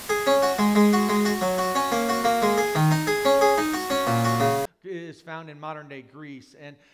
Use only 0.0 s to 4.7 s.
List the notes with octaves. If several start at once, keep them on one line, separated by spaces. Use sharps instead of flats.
G#4
C#4
F#4
G#3
G#3
F#4
G#3
F#4
F#3
F#4
C#4
A#3
F#4
A#3
G#3
G#4
D#3
D#4
G#4
C#4
G#4
D#4
F#4
C#4
A#2
F#4
C#3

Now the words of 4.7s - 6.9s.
is found in modern day Greece. And,